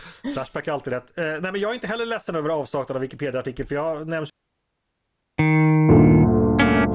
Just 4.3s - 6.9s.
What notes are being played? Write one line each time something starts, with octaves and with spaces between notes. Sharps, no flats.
D#3
G1 D2 A#2
A3 A#3 C#4